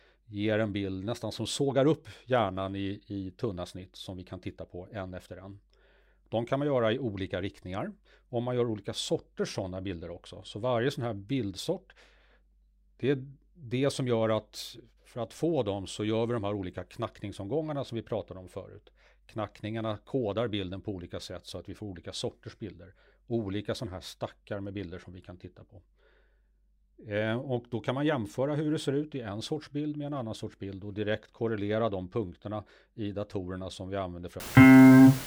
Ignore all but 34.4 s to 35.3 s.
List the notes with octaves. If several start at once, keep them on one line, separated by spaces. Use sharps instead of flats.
C3